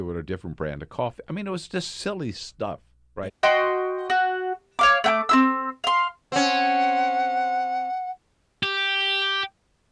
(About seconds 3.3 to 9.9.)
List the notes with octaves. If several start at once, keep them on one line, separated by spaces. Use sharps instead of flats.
F#4 D#5 G5 C6
F#4
C#5 F5 D6
A3 G5 D6
C4 E4 E6
F5 C6
C4 C#4 F#5
G4